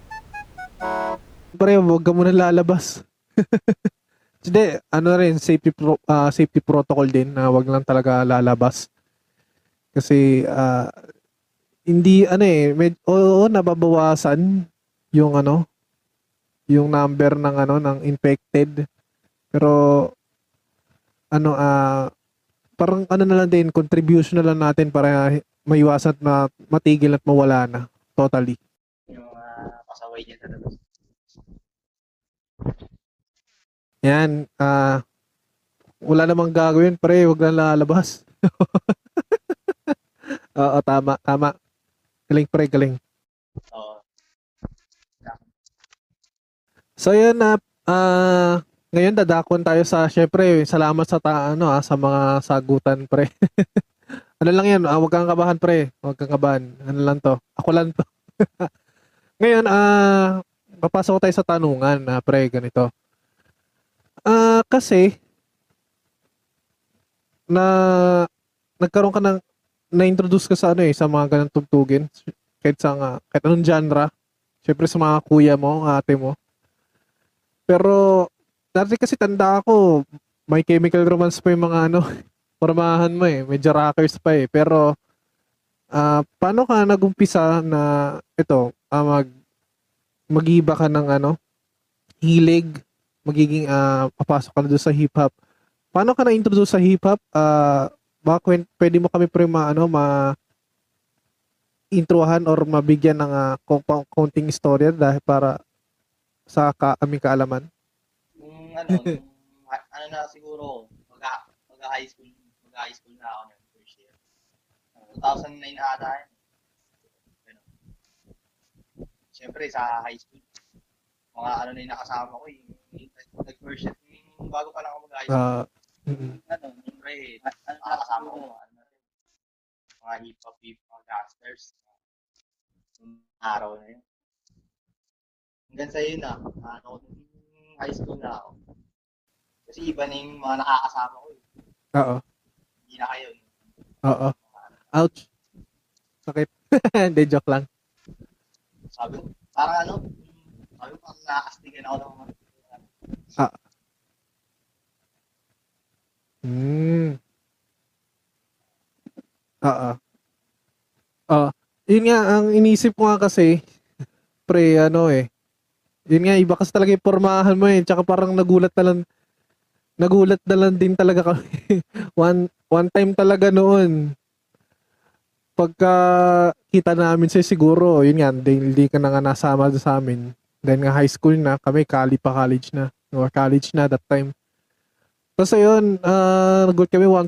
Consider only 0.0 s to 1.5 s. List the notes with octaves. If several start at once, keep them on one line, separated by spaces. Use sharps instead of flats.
A5
G#5
F#5
F#3 A3 E4 F#5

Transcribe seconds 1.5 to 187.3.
pre, huwag ka muna lalabas. Hindi, ano rin, safety pro, ah, safety protocol din na wag lang talaga lalabas. Kasi ah, hindi ano eh, med, oo, nababawasan yung ano, yung number ng ano ng infected. Pero ano ah parang ano na lang din contribution na lang natin para maiwasan at ma- matigil at mawala na totally. yung mga pasaway niya sa labas. Yan, ah wala namang gagawin, pre, wag lang lalabas. Oo, tama, tama. Galing, pre, galing. Oo. So, yan na, ah ngayon dadakon tayo sa, syempre, salamat sa ta, ano, ah, sa mga sagutan, pre. ano lang yan, ah, wag kang kabahan, pre. Wag kang kabahan. Ano lang to? Ako lang to. ngayon, ah papasok tayo sa tanungan, ah, pre, ganito. Ah, kasi, na nagkaroon ka ng na-introduce ka sa ano eh, sa mga ganang tugtugin. Kahit sa nga, kahit anong genre. Siyempre sa mga kuya mo, ate mo. Pero, dati kasi tanda ako, may chemical romance pa yung mga ano, formahan mo eh. Medyo rockers pa eh. Pero, ah paano ka nagumpisa na, ito, ah, mag, mag-iba ka ng ano, hilig, magiging, ah papasok ka na doon sa hip-hop. Paano ka na-introduce sa hip-hop? Ah, baka kwen- pwede mo kami pre ma, ano, ma introhan or mabigyan ng uh, konting istorya dahil para sa ka, aming kaalaman. Nung ano, ano na siguro, mag, mag high school, mag high school na ako ng first year. Uh, 2009 ata yun. Siyempre sa high school, mga ano na yung nakasama ko, yung, yung nag first year, yung bago pa lang ako mag high school. Ah, mm, ano, siyempre, ano nakasama ko, ano na rin, mga hip-hop, hip, mga gangsters. Yung araw na yun. Hanggang sa yun na, ano, nung high school na ako. Kasi iba na yung mga nakakasama ko eh. oo. Hindi na kayo. Oo. Ouch. Sakit. Hindi, joke lang. Sabi ko, parang ano, sabi ko, parang nakakastigan ako ng mga Hmm. Oo. Ah, yun nga, ang inisip ko nga kasi, pre, ano eh, Yun nga, iba kasi talaga yung pormahan mo eh. Tsaka parang nagulat na lang, nagulat na lang din talaga kami. one, one time talaga noon. Pagka kita namin siya siguro, yun nga, hindi, ka na nga nasama sa amin. Then nga high school na, kami kali pa college na. Or college na that time. Tapos ayun, ah, nagulat kami one